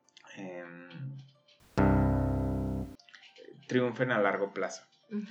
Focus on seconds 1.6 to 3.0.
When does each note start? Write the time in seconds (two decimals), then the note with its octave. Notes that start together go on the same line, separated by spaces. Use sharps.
1.78 C2 G2